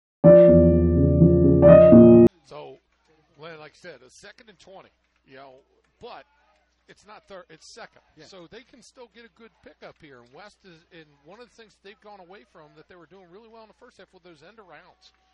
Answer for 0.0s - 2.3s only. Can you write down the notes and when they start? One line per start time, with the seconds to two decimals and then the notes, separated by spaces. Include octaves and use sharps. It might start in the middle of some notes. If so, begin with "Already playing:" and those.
0.24 F3 D5
0.47 E2
0.72 E2
0.96 C#3
1.20 F3
1.43 C#3
1.62 D5
1.67 F3 D#5
1.92 A#2